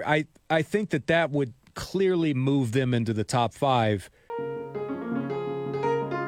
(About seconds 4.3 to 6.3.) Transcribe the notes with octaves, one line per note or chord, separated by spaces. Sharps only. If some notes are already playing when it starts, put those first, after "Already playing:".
Already playing: A#4
C#3
C#3
G#3 G#4
C#4
F3
A#3
C#3 C#4
F3 G#4
C#3
C#3
G#4
C#3 A#4
G#3
F4